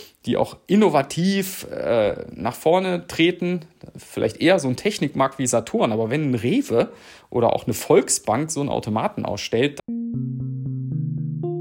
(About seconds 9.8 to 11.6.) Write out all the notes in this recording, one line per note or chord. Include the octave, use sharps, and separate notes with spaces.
A#3
C3
C3
C3
D#3
D#3
F4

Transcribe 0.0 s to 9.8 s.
die auch innovativ äh, nach vorne treten, vielleicht eher so ein Technikmarkt wie Saturn, aber wenn ein Rewe oder auch eine Volksbank so einen Automaten ausstellt,